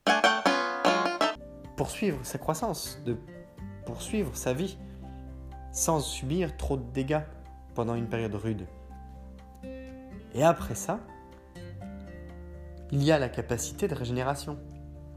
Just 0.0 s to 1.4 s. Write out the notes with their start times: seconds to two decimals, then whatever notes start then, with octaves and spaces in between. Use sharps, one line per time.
0.07 A3 D4 F#5 G#5
0.24 A3 F#5 G5
0.46 B3 C#4 F4
0.85 F#3 G#3 F4
1.05 F4
1.21 D#4 A4 E5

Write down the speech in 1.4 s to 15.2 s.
poursuivre sa croissance, de poursuivre sa vie sans subir trop de dégâts pendant une période rude. Et après ça, il y a la capacité de régénération.